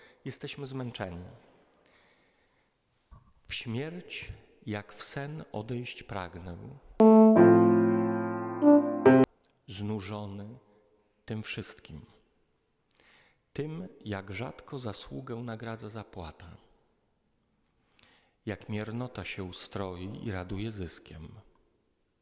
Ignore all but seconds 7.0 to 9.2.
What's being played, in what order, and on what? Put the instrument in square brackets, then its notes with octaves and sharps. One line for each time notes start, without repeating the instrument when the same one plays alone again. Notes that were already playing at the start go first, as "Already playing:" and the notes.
Already playing: [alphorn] A3
[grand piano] A2 F3 C4 F4
[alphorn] D4
[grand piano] C3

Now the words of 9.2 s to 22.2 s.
znużony tym wszystkim. Tym, jak rzadko zasługę nagradza zapłata. Jak miernota się ustroi i raduje zyskiem